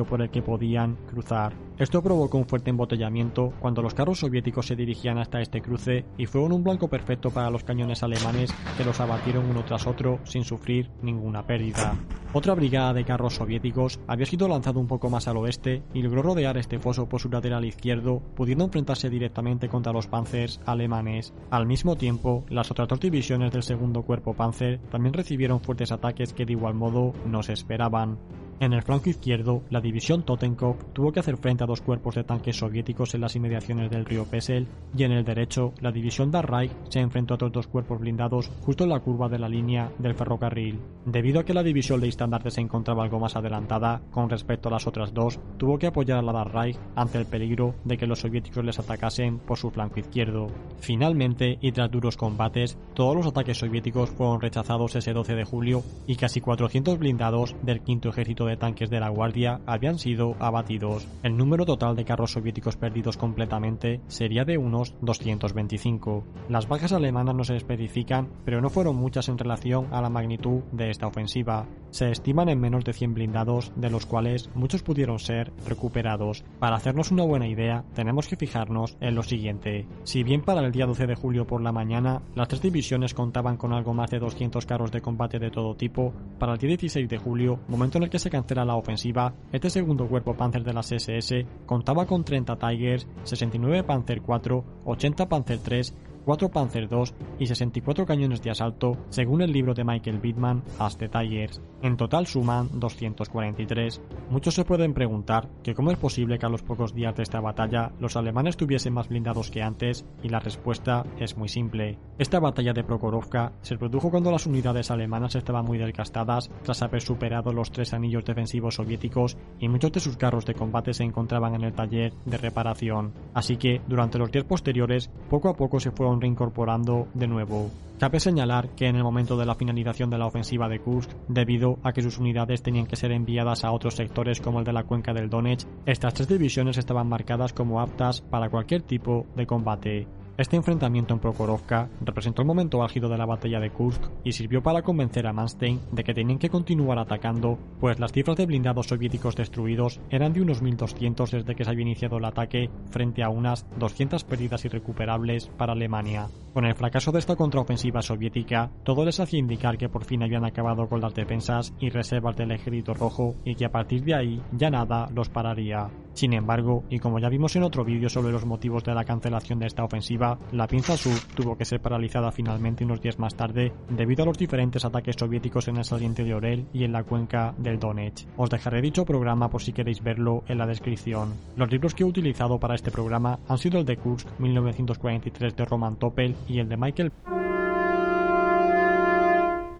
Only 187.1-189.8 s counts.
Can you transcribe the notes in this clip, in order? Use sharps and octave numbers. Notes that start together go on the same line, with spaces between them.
F#3 G#3 D#4 F4